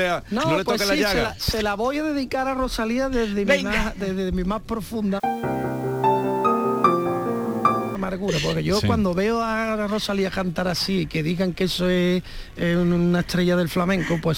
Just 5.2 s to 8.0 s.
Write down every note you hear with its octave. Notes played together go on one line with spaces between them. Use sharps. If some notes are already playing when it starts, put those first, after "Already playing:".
A#3 G5
C2
C2
C3
G3 A5
G3
A#3 D#6
C3
F3 D6
A#1
A#3
A2
A#1 D6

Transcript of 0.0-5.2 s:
la, no, le pues toquen la llaga. Se la, voy a dedicar a Rosalía desde mi, más, desde mi más profunda